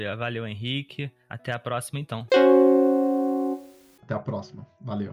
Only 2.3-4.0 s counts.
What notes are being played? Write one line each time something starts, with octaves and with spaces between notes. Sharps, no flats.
C#4 F#4 C5